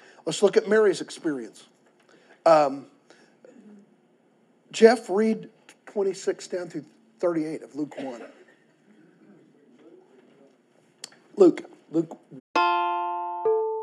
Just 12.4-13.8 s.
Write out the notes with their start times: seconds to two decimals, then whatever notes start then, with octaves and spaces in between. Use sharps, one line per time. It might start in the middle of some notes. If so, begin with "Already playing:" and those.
12.55 F4 A5
13.45 A4